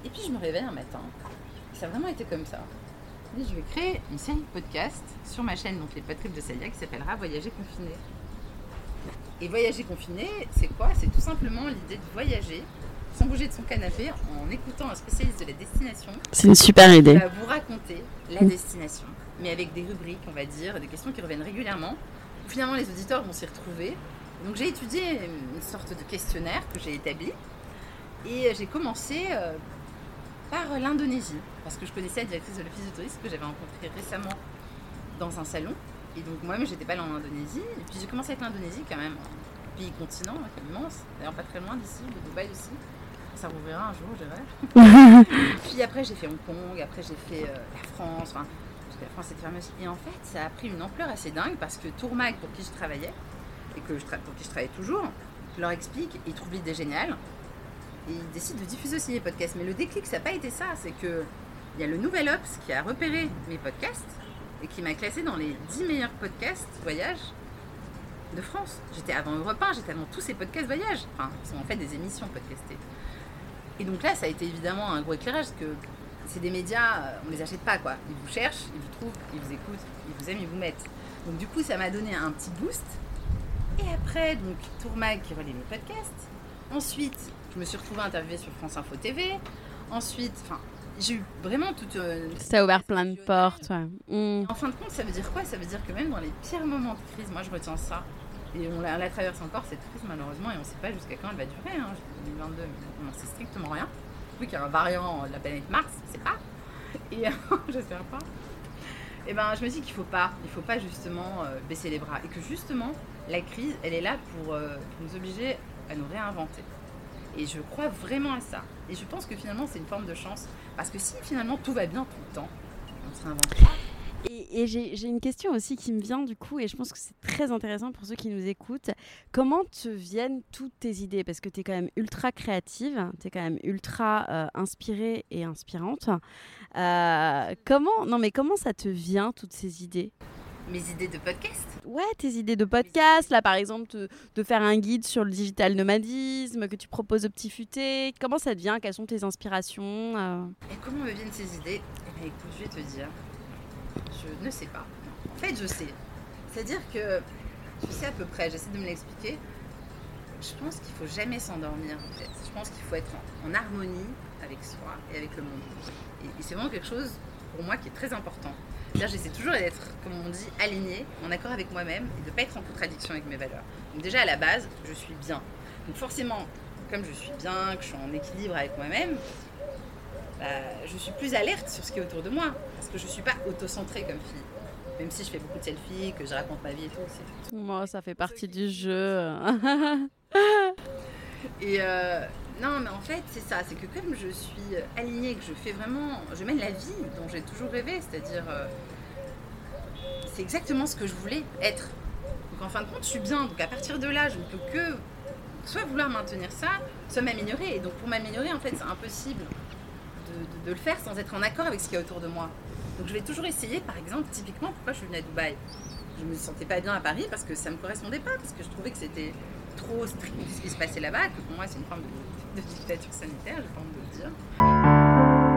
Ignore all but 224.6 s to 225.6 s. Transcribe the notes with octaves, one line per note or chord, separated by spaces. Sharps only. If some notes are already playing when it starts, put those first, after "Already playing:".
Already playing: D2 B5
D3
C4